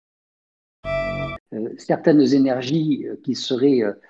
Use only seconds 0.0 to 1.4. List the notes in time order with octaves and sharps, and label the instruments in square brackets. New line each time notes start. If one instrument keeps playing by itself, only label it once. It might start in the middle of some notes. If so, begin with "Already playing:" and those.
[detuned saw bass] F#1 [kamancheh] E5 D6